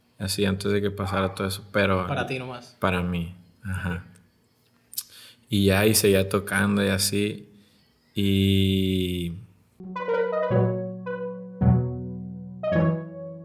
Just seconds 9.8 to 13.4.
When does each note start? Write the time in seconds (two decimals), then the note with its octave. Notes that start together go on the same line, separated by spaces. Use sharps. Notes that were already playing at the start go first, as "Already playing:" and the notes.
Already playing: F#3
9.96 B4
10.08 A#4
10.13 B4
10.32 D#5
10.42 B4
10.50 A#2 F#3 C#5
11.06 B4
11.61 E2 B2 F#3
12.63 D#5
12.71 F#2 E3 C#5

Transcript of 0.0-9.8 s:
así antes de que pasara todo eso, pero Para ti nomás. para mí, ajá. Y ya y seguía tocando y así, y